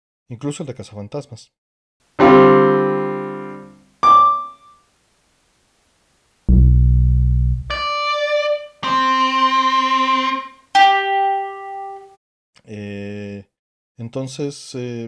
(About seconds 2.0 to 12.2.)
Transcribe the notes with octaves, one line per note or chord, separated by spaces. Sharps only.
D3 G3 C4 F4
D6
B1
D5
C4
G4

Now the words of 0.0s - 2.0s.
Incluso el de cazafantasmas.